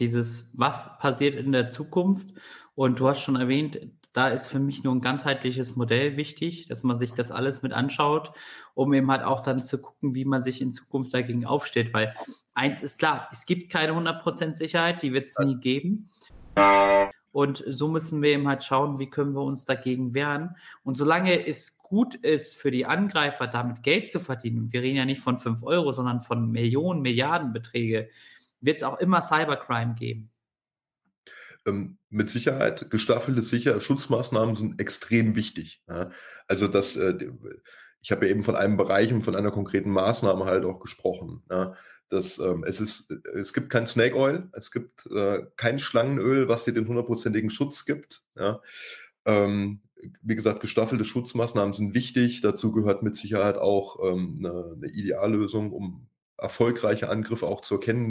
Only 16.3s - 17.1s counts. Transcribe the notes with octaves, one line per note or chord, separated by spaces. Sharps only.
G2